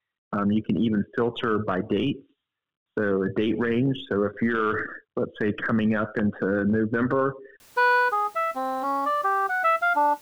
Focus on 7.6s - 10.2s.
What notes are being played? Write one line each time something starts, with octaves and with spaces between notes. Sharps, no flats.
B4
G#4
E5
C4
C#4
D5
G4
F#5
E5
F5
D4